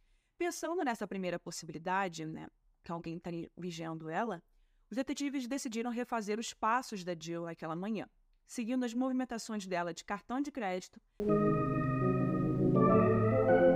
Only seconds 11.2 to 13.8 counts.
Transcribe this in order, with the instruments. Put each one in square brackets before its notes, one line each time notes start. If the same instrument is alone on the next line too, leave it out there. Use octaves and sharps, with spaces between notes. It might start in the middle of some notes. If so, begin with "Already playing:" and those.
Already playing: [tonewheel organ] G#3
D#3 D#5
C3
C3
C3
F#3
D#3
C3
F#3
A3 D5
A2 E5
D#5
A3
E5
C4
F3 F#5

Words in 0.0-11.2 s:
Pensando nessa primeira possibilidade, né, que alguém estaria vigiando ela, os detetives decidiram refazer os passos da Jill aquela manhã, seguindo as movimentações dela de cartão de crédito